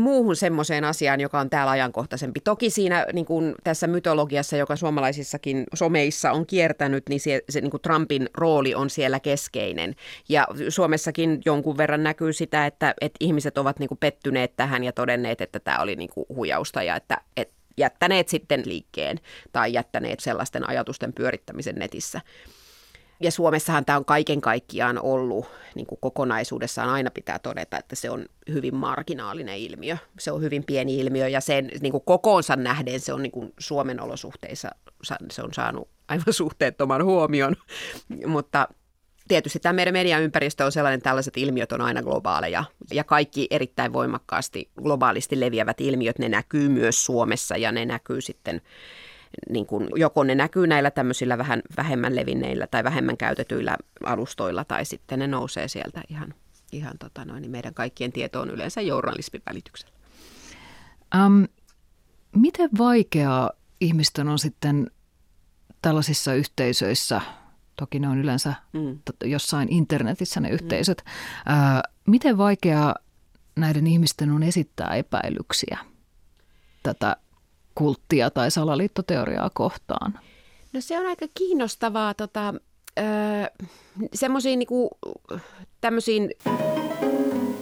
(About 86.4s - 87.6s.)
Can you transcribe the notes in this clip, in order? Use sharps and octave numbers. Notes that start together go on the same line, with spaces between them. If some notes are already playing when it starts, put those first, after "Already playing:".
E2 A#2 G#3 B3 B5
A2 D#3 D#5
D#2 D#4 C6
E5
C4 C#4 G#4
G#2 B3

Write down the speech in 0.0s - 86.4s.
muuhun semmoiseen asiaan, joka on täällä ajankohtaisempi. Toki siinä niin kuin tässä mytologiassa, joka suomalaisissakin someissa on kiertänyt, niin se, se niin kuin Trumpin rooli on siellä keskeinen. Ja Suomessakin jonkun verran näkyy sitä, että, että ihmiset ovat niin kuin pettyneet tähän ja todenneet, että tämä oli niin kuin huijausta ja että, että jättäneet sitten liikkeen tai jättäneet sellaisten ajatusten pyörittämisen netissä. Ja Suomessahan tämä on kaiken kaikkiaan ollut niin kuin kokonaisuudessaan aina pitää todeta, että se on hyvin marginaalinen ilmiö. Se on hyvin pieni ilmiö ja sen niin kuin kokoonsa nähden se on niin kuin Suomen olosuhteissa se on saanut aivan suhteettoman huomion, mutta tietysti tämä meidän mediaympäristö on sellainen, tällaiset ilmiöt on aina globaaleja ja kaikki erittäin voimakkaasti globaalisti leviävät ilmiöt, ne näkyy myös Suomessa ja ne näkyy sitten niin kuin, joko ne näkyy näillä tämmöisillä vähän vähemmän levinneillä tai vähemmän käytetyillä alustoilla tai sitten ne nousee sieltä ihan, ihan tota noin, niin meidän kaikkien tietoon yleensä journalismin välityksellä. Miten vaikeaa ihmisten on sitten tällaisissa yhteisöissä– Toki ne on yleensä mm. jossain internetissä ne yhteisöt. Mm. Ää, miten vaikeaa näiden ihmisten on esittää epäilyksiä tätä kulttia tai salaliittoteoriaa kohtaan? No se on aika kiinnostavaa. Tota, semmoisiin niin tämmöisiin